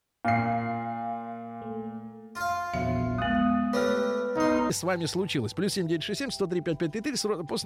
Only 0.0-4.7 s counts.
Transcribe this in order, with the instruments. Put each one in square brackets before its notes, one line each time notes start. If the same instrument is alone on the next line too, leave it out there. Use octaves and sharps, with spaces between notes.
[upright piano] A#2 C7 [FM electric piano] F5
[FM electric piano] A3
[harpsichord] F4 F5
[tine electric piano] A#1 E2 F#3 [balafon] E5
[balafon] G#3 B3 [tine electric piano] D#6
[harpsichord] A3 G4 [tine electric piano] B4 F6 [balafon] C#5
[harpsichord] B1 C6 [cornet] D#4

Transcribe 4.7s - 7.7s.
с вами случилось? Плюс 7967 103 5533. После